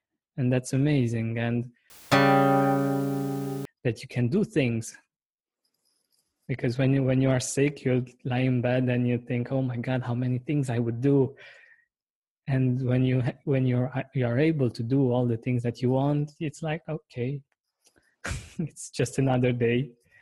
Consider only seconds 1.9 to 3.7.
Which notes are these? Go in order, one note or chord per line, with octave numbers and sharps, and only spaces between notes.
C#3 G3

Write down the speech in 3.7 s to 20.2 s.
that you can do things. Because when you when you are sick you lie in bed and you think oh my god how many things i would do. And when you when you're you are able to do all the things that you want it's like okay it's just another day.